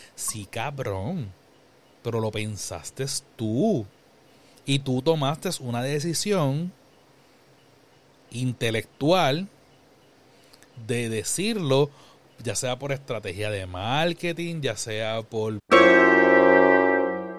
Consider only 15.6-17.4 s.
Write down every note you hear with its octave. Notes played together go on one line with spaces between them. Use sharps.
F#2 E4 F4 G4 C5 C#5 E6